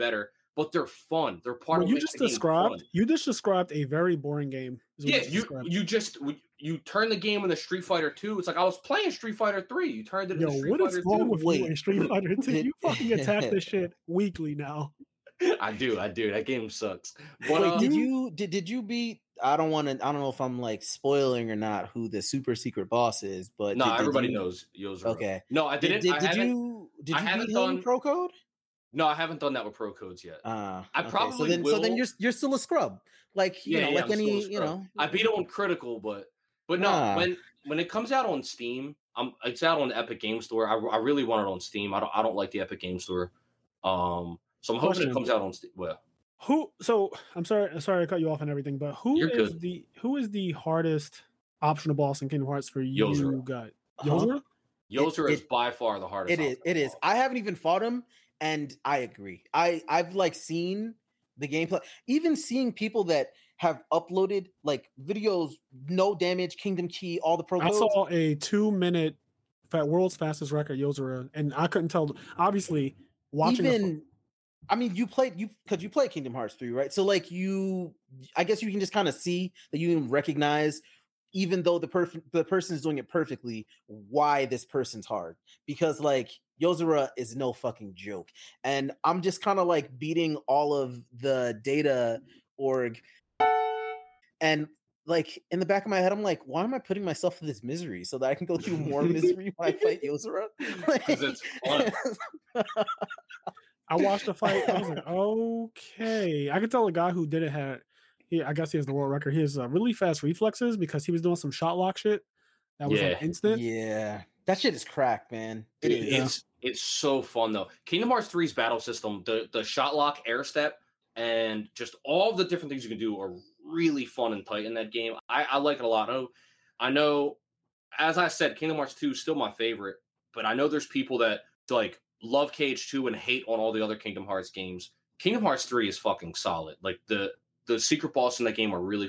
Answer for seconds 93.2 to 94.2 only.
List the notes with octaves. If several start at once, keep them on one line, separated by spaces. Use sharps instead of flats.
A4 F#5